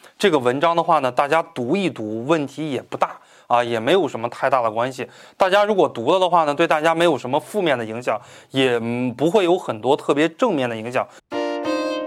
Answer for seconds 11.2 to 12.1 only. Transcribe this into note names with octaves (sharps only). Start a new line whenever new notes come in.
D4 F4 A#4
D#4 C5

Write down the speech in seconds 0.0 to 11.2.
这个文章的话呢，大家读一读，问题也不大啊，也没有什么太大的关系。大家如果读了的话呢，对大家没有什么负面的影响，也不会有很多特别正面的影响，